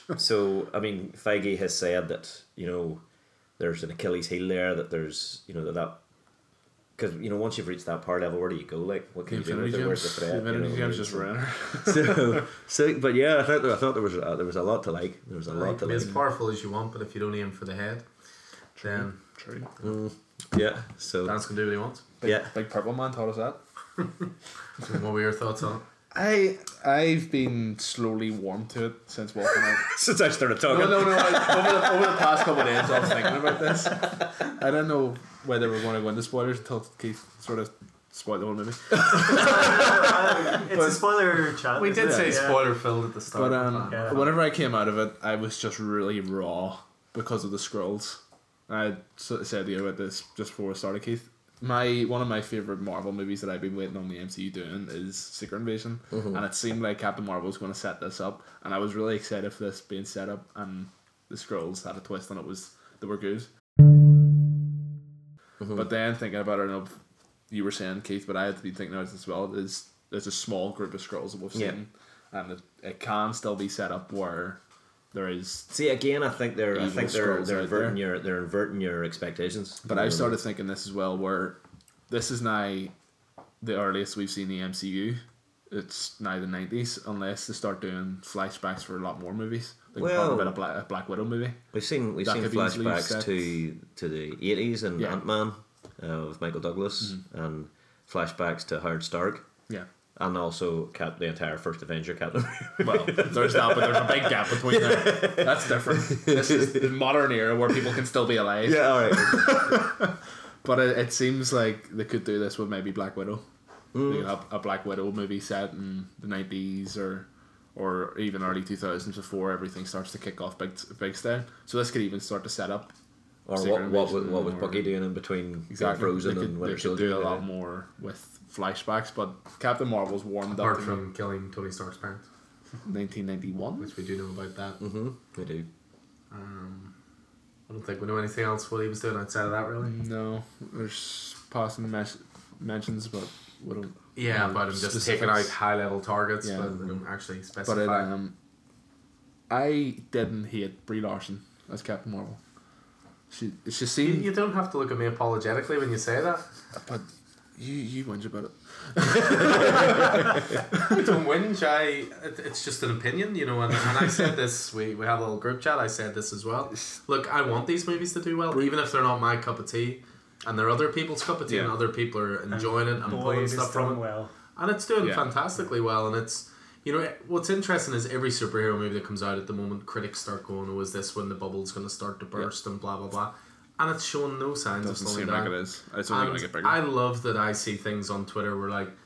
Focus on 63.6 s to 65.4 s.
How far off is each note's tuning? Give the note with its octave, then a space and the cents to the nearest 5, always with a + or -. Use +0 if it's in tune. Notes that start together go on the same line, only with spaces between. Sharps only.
D3 +10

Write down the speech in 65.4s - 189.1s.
Mm-hmm. But then thinking about it, I know you were saying Keith, but I had to be thinking about it as well. Is there's a small group of Skrulls that we've Yeah. seen, and it, it can still be set up where there is see again, I think they're I think they're they're inverting there. your they're inverting your expectations. But I started thinking this as well, where this is now the earliest we've seen the MCU. It's now the nineties, unless they start doing flashbacks for a lot more movies. Like Well- about a Black, a Black Widow movie. We've seen we've That seen could be easily flashbacks to to the eighties and Yeah. Mm-hmm. Ant Man uh, with Michael Douglas and flashbacks to Howard Stark Yeah. and also Cap the entire first Avenger Captain. Well, there's that, but there's a big gap between them. That's different. This is the modern era where people can still be alive. Yeah, all right. But it, it seems like they could do this with maybe Black Widow. Mm. They could have a Black Widow movie set in the nineties or or even early two thousands before everything starts to kick off big big style. So this could even start to set up Or Secret what what was, what was Bucky doing in between exactly. Frozen they could, and they Winter could Soldier? do a yeah. lot more with flashbacks. But Captain Marvel's warmed Apart up from killing Tony Stark's parents, nineteen ninety one. which we do know about that. Mm-hmm. We do. Um, I don't think we know anything else what he was doing outside of that, really. No, there's passing mes- mentions, but we don't. Yeah, but I'm just taking out high level targets, Yeah. but they don't actually But specify. it, um, I didn't hate Brie Larson as Captain Marvel. She she you, seemed, you don't have to look at me apologetically when you say that. but you you whinge about it. I don't whinge. I it, it's just an opinion, you know. And, and I said this. We we had a little group chat. I said this as well. Look, I want these movies to do well, even if they're not my cup of tea, and they're other people's cup of tea, and other people are enjoying it and pulling stuff from it. well. and it's doing Yeah. fantastically well. And it's you know what's interesting is every superhero movie that comes out at the moment, critics start going, "Oh, is this when the bubble's going to start to burst?" and blah blah blah, and it's showing no signs Doesn't of slowing down. like it is. It's only going to get bigger. I love that I see things on Twitter where like